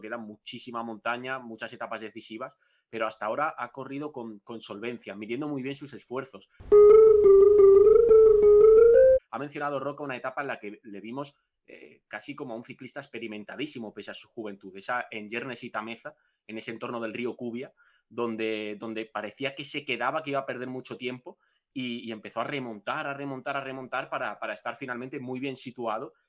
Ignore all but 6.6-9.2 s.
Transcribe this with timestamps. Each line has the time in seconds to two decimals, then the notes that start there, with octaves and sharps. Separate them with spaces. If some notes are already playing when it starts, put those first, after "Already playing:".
6.72 G#4
6.90 A4
7.07 G#4
7.24 G4
7.41 G#4
7.58 G4
7.75 G#4
7.85 A4
7.92 A#4
8.09 A4
8.26 G#4
8.43 G#4
8.61 A4
8.77 A#4
8.94 C5